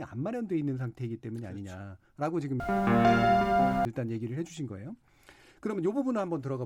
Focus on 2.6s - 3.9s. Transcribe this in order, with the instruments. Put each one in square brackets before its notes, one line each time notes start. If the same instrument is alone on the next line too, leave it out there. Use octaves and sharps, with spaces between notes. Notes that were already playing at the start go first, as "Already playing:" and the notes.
Already playing: [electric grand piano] F5
G3
A#2
G3 F5
G3
G3
C3